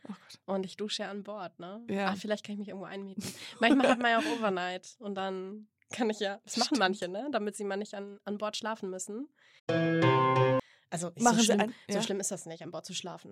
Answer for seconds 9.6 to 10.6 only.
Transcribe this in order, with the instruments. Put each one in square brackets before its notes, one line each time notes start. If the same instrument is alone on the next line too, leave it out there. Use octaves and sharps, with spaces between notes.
[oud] E3
C3
C3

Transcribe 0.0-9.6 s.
Oh. Und ich dusche ja an Bord, ne? Ja. Ah, vielleicht kann ich mich irgendwo einmieten. Manchmal hat man ja auch Overnight. Und dann kann ich ja, das machen Stimmt. manche, ne? Damit sie mal nicht an, an Bord schlafen müssen.